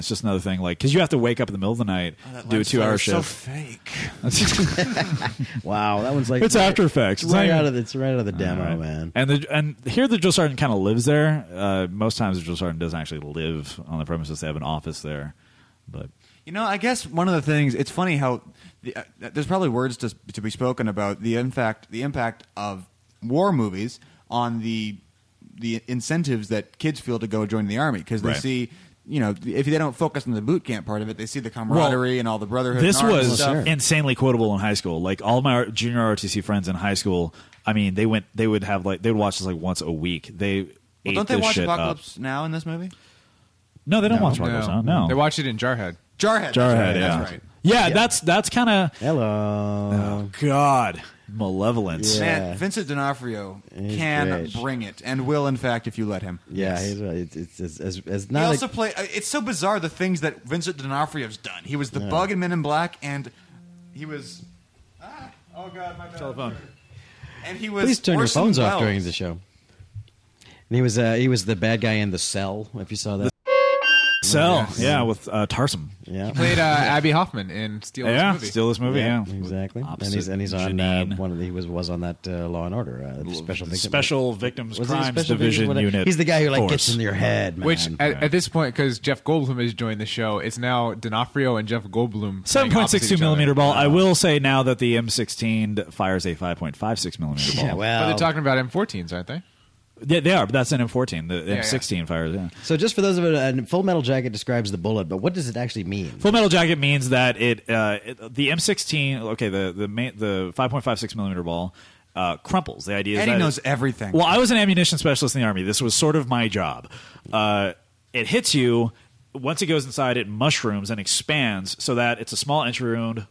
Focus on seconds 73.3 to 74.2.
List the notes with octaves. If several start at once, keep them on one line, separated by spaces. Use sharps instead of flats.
C5 C#5
G6 F7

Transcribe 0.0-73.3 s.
It's just another thing. Like because you have to wake up in the middle of the night, do a two hour shift. So fake. wow, that one's like It's After Effects. It's It's right not out of the, it's right out of the demo, Right. man. And the and here the drill sergeant kind of lives there. Uh, most times drill sergeant doesn't actually live on the premises; they have an office there. But You know, I guess one of the things it's funny how the, uh, there's probably words to to be spoken about the impact the impact of war movies on the the incentives that kids feel to go join the army because they Right. see. You know, if they don't focus on the boot camp part of it, they see the camaraderie and all the brotherhood. this and arms and was stuff. insanely quotable in high school. Like all my junior ROTC friends in high school, I mean, they went they would have like they would watch this like once a week. They Well, ate don't they this watch shit up. Apocalypse Now in this movie? No, they don't watch no. Apocalypse Now. No, They watch it in Jarhead. Jarhead. that's Jarhead. yeah, That's right. yeah, That's that's kind of Hello. oh god malevolence. Yeah. Man, Vincent D'Onofrio He's can great. bring it, and will, in fact, if you let him. yeah, he's right. It's, it's, it's, as, as He also a, play. uh, It's so bizarre the things that Vincent D'Onofrio's done. He was the bug in Men in Black, and he was. Ah, oh God, my bad. Telephone. And he was. Please turn your Orson phones off during the show. And he was uh, he was the bad guy in the cell. If you saw that, The movie.